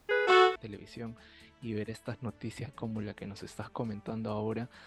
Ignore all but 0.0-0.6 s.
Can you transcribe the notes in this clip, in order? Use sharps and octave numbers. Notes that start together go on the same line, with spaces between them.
G#4 B4
F#4 A4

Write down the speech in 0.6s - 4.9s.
televisión y ver estas noticias como la que nos estás comentando ahora,